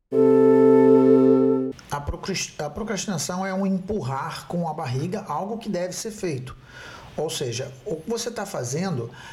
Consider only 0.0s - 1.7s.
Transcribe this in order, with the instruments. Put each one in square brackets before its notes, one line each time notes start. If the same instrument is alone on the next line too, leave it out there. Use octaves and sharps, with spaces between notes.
[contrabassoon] C3 [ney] A4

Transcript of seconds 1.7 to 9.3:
a procrastinação é um empurrar com a barriga algo que deve ser feito. Ou seja, o que você está fazendo